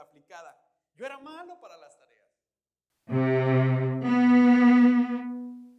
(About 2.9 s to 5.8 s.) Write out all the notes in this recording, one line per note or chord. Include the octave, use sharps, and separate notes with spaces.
C3
B3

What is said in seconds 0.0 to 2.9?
aplicada. Yo era malo para las tareas.